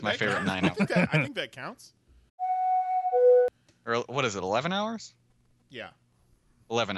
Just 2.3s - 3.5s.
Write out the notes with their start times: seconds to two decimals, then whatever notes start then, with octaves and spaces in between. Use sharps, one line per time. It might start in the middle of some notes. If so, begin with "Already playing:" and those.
2.40 F#5
3.12 B4